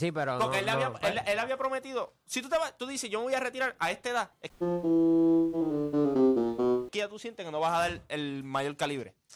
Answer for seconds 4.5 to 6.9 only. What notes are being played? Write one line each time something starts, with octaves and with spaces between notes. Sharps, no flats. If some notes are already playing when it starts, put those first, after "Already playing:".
F3
E3
E3
D#3
D3
D3
C#3
C3
A#2
B2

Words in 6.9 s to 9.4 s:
que ya tú sientes que no vas a dar el mayor calibre.